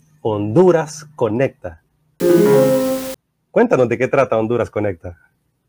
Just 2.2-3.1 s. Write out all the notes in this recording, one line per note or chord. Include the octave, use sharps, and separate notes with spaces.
F3
E3
G#3
C#3
C4